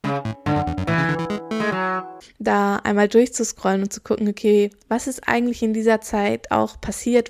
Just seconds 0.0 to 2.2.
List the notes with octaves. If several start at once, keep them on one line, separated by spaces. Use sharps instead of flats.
C#3 G#3
A2
G#2 D3
F#2
E2
F#2
A2 E3
C#3
D3
E3
G#3
A3
G#3
F#3